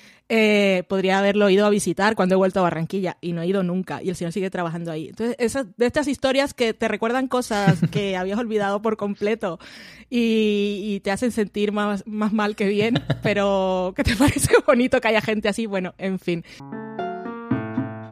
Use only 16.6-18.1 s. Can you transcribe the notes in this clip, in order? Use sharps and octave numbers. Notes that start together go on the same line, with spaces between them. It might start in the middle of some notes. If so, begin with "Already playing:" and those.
Already playing: C#3
A3
F#3 F5
A#3
A2
A2